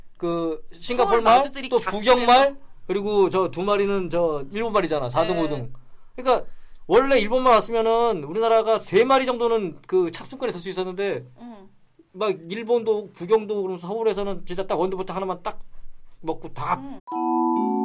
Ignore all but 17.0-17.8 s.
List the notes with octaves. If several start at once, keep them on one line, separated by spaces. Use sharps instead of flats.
B5
B3 E4 F#5 A5
A3 C#4 F#4